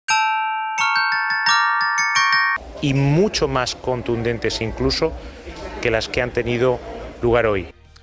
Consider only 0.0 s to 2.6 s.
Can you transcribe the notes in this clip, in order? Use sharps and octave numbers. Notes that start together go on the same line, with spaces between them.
A5 E6 G6 D7 F7
A#5 C#6 F6 C#7 E7
G6
A6
A6
A#5 D6 F6 G6 A#6
A6
A6 C#7
C#6 G6 A#6 D7
G6 A#6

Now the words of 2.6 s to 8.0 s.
y mucho más contundentes incluso que las que han tenido lugar hoy.